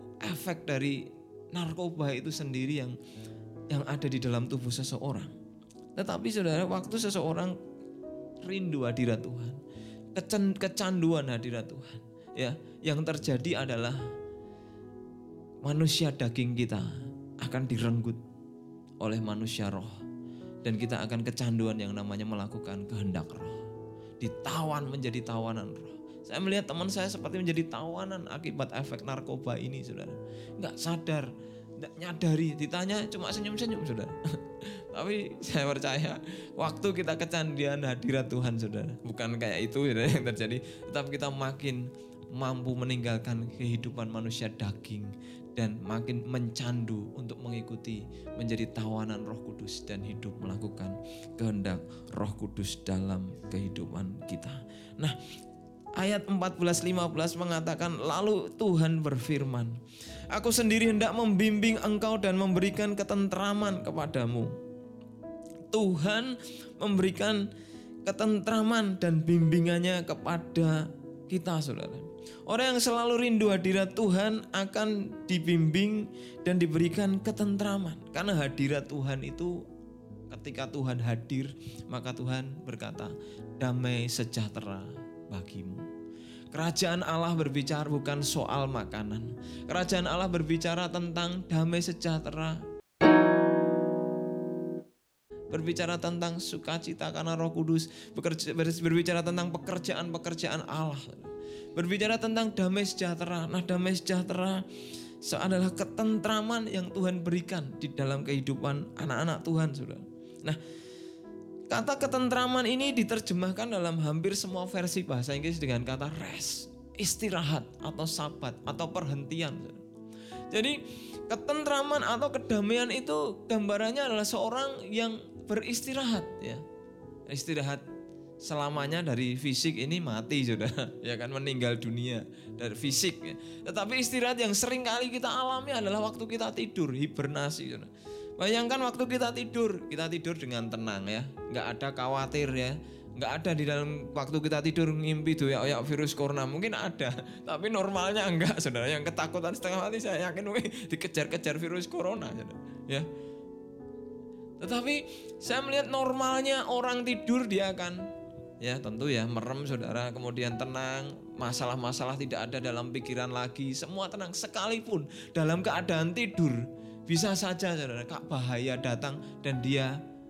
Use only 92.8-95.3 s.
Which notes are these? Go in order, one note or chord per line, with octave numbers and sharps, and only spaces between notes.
E3 F#3 B3 D#4